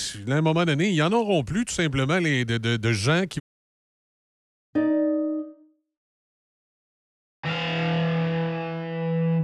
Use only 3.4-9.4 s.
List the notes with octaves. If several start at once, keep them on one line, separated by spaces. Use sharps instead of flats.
D#4 D5
E3 F5